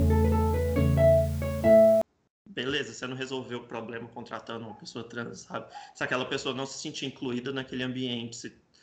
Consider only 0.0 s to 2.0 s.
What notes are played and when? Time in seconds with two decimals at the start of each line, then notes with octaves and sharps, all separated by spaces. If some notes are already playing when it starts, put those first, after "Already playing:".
Already playing: E2 C#3 A3 C#4
0.10 A4
0.25 B4
0.32 A4
0.54 B4
0.76 E2 C#3 A3 C#4 C#5
0.97 E5
1.42 C#5
1.63 A2 A3 E4 E5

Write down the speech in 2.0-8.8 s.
Beleza, você não resolveu o problema contratando uma pessoa trans, sabe? Se aquela pessoa não se sentir incluída naquele ambiente, se,